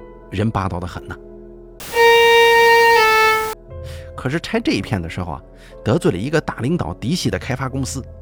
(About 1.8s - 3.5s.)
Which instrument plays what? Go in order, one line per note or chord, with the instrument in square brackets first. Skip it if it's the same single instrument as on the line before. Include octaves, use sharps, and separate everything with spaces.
[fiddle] A#4
A4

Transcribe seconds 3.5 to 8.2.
可是拆这一片的时候啊，得罪了一个大领导嫡系的开发公司，